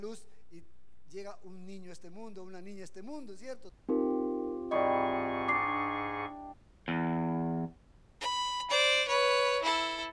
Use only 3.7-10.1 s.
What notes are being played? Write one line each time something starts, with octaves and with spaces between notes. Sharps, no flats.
C4 D#4 F4 G4 A#4
G#2 D#3 E3 G3 G#4 D5 D#5 C#6
D4 D6 C7
E2
B5
C5 D5
B4 C#5
E4 A4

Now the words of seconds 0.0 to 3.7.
luz y llega un niño a este mundo, una niña a este mundo, ¿cierto?